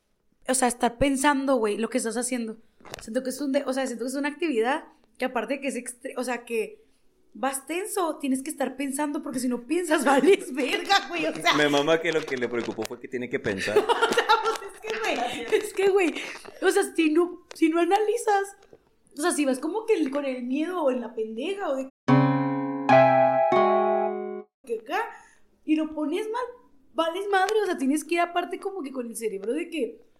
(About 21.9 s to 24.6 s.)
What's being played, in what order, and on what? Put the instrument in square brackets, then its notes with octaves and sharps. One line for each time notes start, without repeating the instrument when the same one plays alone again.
[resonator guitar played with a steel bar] C#3 C4
[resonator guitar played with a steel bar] C3 [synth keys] E5 G5 G#5
[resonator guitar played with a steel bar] G#3 F#4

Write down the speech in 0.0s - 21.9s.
o sea, estar pensando, güey, lo que estás haciendo. Siento que es un, o sea, siento que es una actividad que aparte de que es, o sea, que vas tenso, tienes que estar pensando porque si no piensas, vales verga, güey, o sea. Mi mamá que lo que le preocupó fue que tiene que pensar. o sea, pues es que, güey, es que, güey, o sea, si no, si no analizas, o sea, si vas como que con el miedo o en la pendeja o de